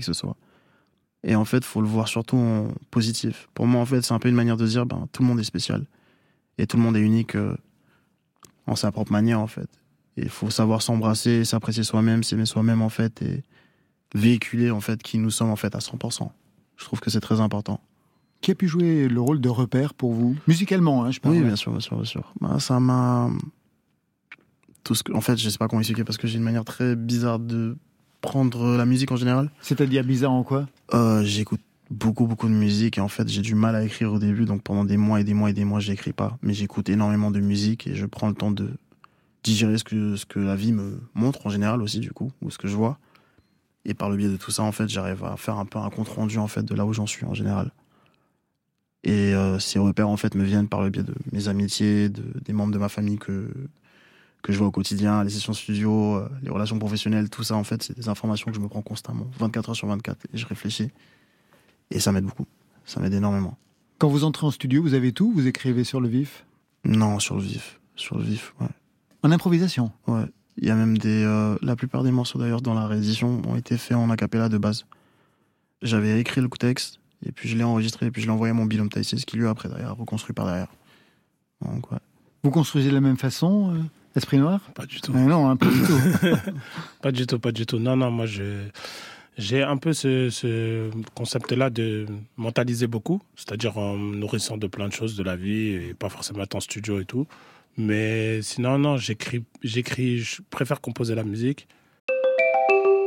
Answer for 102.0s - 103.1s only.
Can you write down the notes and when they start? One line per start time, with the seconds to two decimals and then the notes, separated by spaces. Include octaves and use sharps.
102.08 C5 E7
102.24 C5
102.38 E5 D7
102.54 G5
102.69 G4 E7
102.85 G4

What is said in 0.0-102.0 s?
que ce soit. Et en fait, faut le voir surtout en positif. Pour moi en fait, c'est un peu une manière de dire ben tout le monde est spécial et tout le monde est unique euh, en sa propre manière en fait. Et il faut savoir s'embrasser, s'apprécier soi-même, s'aimer soi-même en fait et véhiculer en fait qui nous sommes en fait à 100%. Je trouve que c'est très important. Qui a pu jouer le rôle de repère pour vous? Musicalement, hein, je parle. Oui, bien sûr, bien sûr, bien sûr. Bah, ça m'a. Tout ce que... En fait, je sais pas comment expliquer parce que j'ai une manière très bizarre de prendre la musique en général. C'est-à-dire bizarre en quoi? Euh, J'écoute beaucoup, beaucoup de musique et en fait, j'ai du mal à écrire au début. Donc pendant des mois et des mois et des mois, j'écris pas. Mais j'écoute énormément de musique et je prends le temps de digérer ce que, ce que la vie me montre en général aussi, du coup, ou ce que je vois. Et par le biais de tout ça, en fait, j'arrive à faire un peu un compte rendu en fait de là où j'en suis en général. Et euh, ces repères en fait me viennent par le biais de mes amitiés, de, des membres de ma famille que que je vois au quotidien, les sessions studio, euh, les relations professionnelles, tout ça en fait, c'est des informations que je me prends constamment, 24 heures sur 24, et je réfléchis. Et ça m'aide beaucoup, ça m'aide énormément. Quand vous entrez en studio, vous avez tout Vous écrivez sur le vif? Non, sur le vif, sur le vif, ouais. En improvisation? Ouais. Il y a même des. euh, la plupart des morceaux d'ailleurs dans la réédition ont été faits en acapella de base. J'avais écrit le texte, et puis je l'ai enregistré, et puis je l'ai envoyé à mon binôme Taïsé, ce qui lui a après derrière reconstruit par derrière. Donc ouais. Vous construisez de la même façon, euh, Esprit Noir? Pas du tout. Ah non, hein, pas du tout. pas du tout, pas du tout. Non, non, moi, je, j'ai un peu ce, ce concept-là de mentaliser beaucoup, c'est-à-dire en me nourrissant de plein de choses de la vie et pas forcément être en studio et tout. Mais sinon, non, j'écris, j'écris, je préfère composer la musique